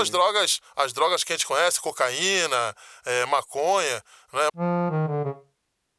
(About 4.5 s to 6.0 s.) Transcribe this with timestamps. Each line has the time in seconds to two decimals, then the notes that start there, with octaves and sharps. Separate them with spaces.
4.57 F3
4.90 D#3
5.08 D3
5.25 C#3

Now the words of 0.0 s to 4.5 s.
as drogas, as drogas que a gente conhece, cocaína, é, maconha, né?